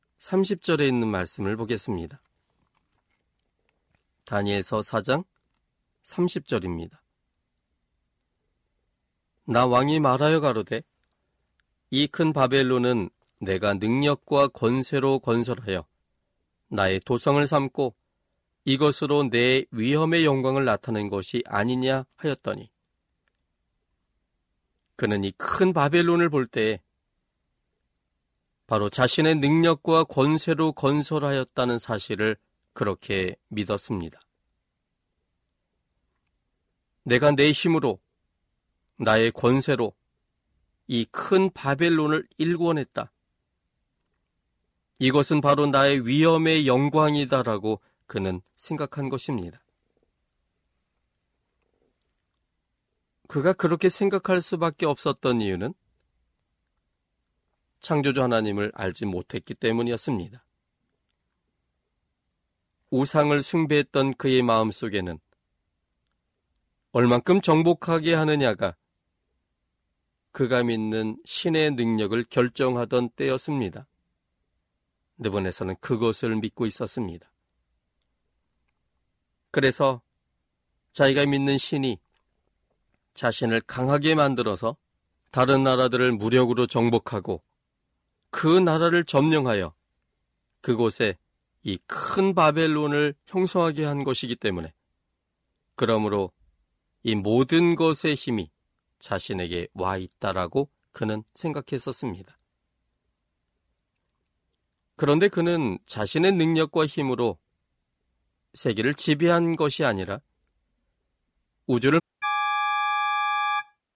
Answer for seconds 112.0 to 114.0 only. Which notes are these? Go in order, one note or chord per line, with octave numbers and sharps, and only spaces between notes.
G#5 D6